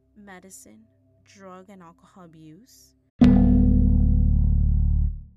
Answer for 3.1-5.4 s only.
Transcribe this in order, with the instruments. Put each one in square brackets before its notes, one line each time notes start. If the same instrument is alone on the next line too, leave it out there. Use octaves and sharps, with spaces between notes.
[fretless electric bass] D1 F2 G3 B3